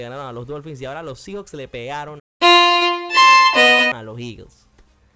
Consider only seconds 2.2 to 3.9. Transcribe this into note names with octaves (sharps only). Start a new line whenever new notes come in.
F4
A5 C6
B3 D#5